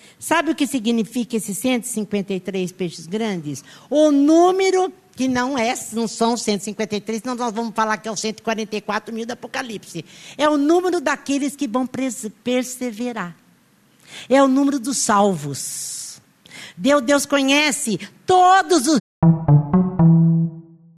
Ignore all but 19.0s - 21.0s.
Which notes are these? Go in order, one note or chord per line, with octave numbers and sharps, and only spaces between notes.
E3
D3
F#3
E3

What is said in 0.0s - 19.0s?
Sabe o que significa esses 153 peixes grandes? O número que não é, não são 153, senão nós vamos falar que é o 144 mil do Apocalipse. É o número daqueles que vão perseverar. É o número dos salvos. Deus, Deus conhece todos,